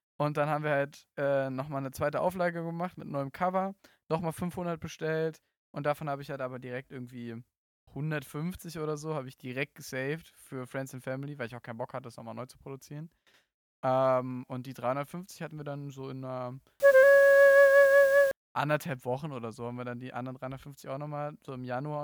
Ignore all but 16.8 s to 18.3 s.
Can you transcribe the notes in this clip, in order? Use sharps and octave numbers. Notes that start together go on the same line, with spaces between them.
C#5
C5
C#5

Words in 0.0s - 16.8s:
Und dann haben wir halt äh, nochmal eine zweite Auflage gemacht mit neuem Cover. Nochmal 500 bestellt. Und davon habe ich halt aber direkt irgendwie 150 oder so, habe ich direkt gesaved für Friends and Family, weil ich auch keinen Bock hatte, das nochmal neu zu produzieren. Ähm, und die 350 hatten wir dann so in einer